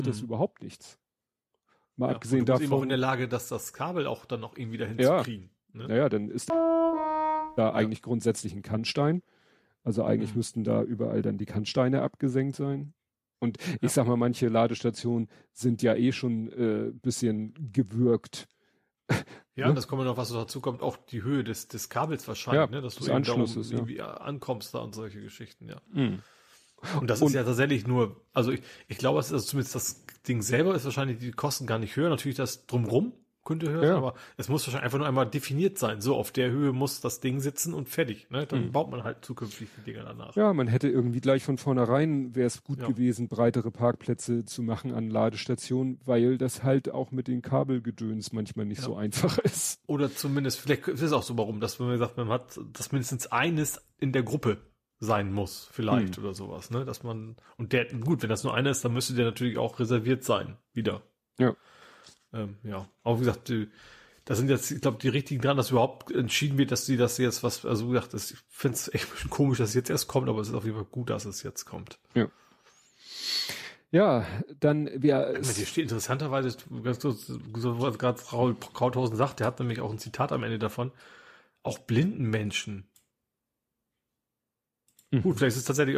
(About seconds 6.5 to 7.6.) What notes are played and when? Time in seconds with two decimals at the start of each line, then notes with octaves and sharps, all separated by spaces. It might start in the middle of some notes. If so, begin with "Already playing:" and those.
Already playing: E4
6.93 D#4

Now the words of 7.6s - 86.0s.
da ja. eigentlich grundsätzlich ein Kannstein. Also eigentlich mhm. müssten da überall dann die Kannsteine abgesenkt sein. Und ich sag mal, manche Ladestationen sind ja eh schon äh, bisschen gewürgt. Ja, ne? das kommt noch, was dazu kommt, auch die Höhe des, des Kabels wahrscheinlich, ja, ne? dass du eben Anschlusses, da irgendwie ankommst da und solche Geschichten, ja. Mhm. Und das und, ist ja tatsächlich nur, also ich, ich glaube, es ist also zumindest das Ding selber ist wahrscheinlich die Kosten gar nicht höher, natürlich das drumrum, könnte höher ja. aber es muss wahrscheinlich einfach nur einmal definiert sein. So, auf der Höhe muss das Ding sitzen und fertig. Ne? Dann mhm. baut man halt zukünftig die Dinger danach. Ja, man hätte irgendwie gleich von vornherein, wäre es gut ja. gewesen, breitere Parkplätze zu machen an Ladestationen, weil das halt auch mit den Kabelgedöns manchmal nicht ja. so einfach ist. Oder zumindest, vielleicht ist es auch so, warum, dass man sagt, man hat, dass mindestens eines in der Gruppe sein muss, vielleicht mhm. oder sowas, ne? Dass man, und der, gut, wenn das nur einer ist, dann müsste der natürlich auch reserviert sein, wieder. Ja. Ähm, ja, aber wie gesagt, die, das sind jetzt, ich glaube, die richtigen dran, dass überhaupt entschieden wird, dass sie das jetzt was, also wie gesagt, das, ich finde es echt ein bisschen komisch, dass es jetzt erst kommt, aber es ist auf jeden Fall gut, dass es jetzt kommt. Ja. Ja, dann wir. Hier steht interessanterweise, ganz kurz, so was gerade Frau Krauthausen sagt, der hat nämlich auch ein Zitat am Ende davon. Auch blinden Menschen. Mhm. Gut, vielleicht ist es tatsächlich